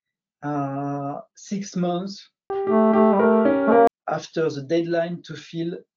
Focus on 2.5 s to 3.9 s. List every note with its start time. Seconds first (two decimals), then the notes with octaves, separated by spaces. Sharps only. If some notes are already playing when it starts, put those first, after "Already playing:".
Already playing: G4
2.67 A3 G4
2.93 A3 G4
3.13 G3
3.19 A3 A#4
3.45 C#4
3.68 A3
3.72 A#3 A#4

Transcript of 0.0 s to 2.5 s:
uh, six months